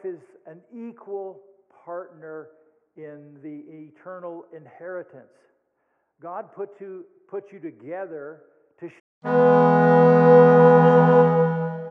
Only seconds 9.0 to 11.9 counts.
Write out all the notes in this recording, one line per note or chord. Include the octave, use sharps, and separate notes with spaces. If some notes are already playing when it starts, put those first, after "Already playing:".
E3 G#3 B3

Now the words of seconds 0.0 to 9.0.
is an equal partner in the eternal inheritance. God put you, put you together to